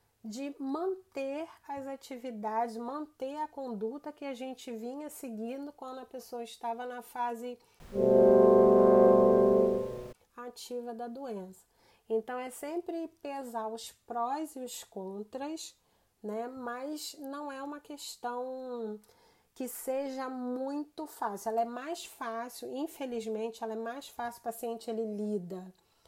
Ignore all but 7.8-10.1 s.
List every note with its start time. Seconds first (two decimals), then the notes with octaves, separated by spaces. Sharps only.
7.95 B2 G3 A3 C5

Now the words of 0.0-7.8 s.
de manter as atividades, manter a conduta que a gente vinha seguindo quando a pessoa estava na fase